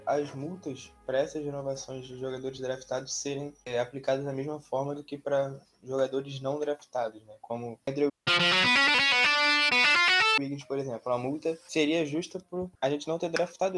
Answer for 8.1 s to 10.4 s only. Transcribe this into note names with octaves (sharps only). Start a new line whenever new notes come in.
F3
F3
F#3
B3
C#4
D4
B3
C#4
B3
D4
B3
D4
F4
F#4
A4